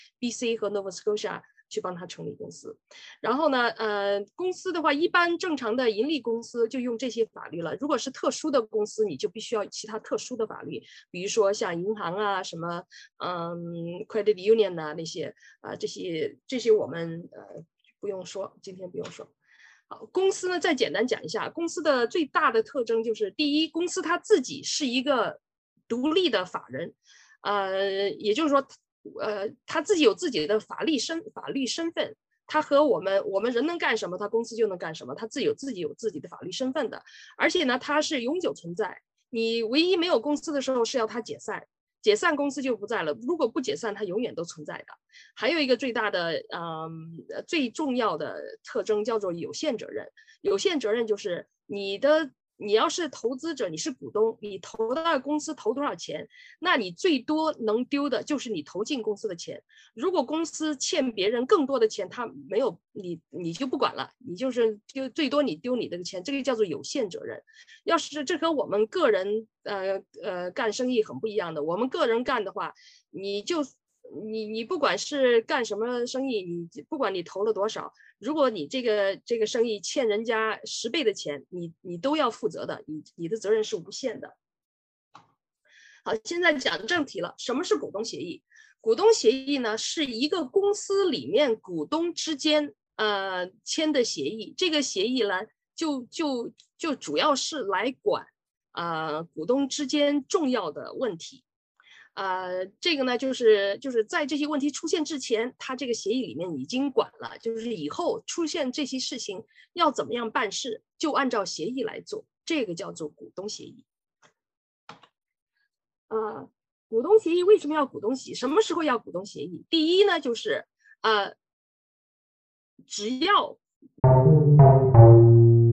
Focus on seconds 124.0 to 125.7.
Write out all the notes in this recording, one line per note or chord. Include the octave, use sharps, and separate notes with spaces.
C3
D#3
D3
C#3
C3
A#2